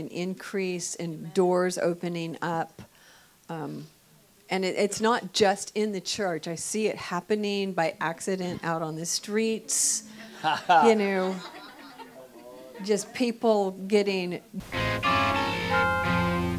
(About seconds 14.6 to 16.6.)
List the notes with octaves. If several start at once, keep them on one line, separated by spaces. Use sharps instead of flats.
A1 F2 G#3 C5
F2 G#2 C#4 E4 F4 D6 A6
A#4 A5 G7
C5 G#5 F6
F2 A2 F3 C5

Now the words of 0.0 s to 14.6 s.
an increase and doors opening up. Um, and it, it's not just in the church. I see it happening by accident out on the streets. you know, just people getting